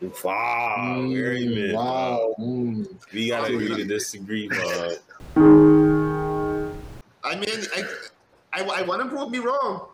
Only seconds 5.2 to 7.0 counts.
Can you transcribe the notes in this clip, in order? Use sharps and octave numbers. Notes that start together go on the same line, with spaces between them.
D#3 G#4